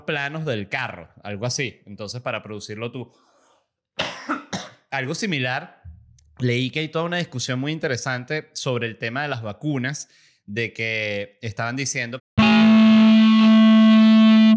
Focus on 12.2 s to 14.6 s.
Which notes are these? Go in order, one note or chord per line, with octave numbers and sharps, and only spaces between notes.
A3 G#5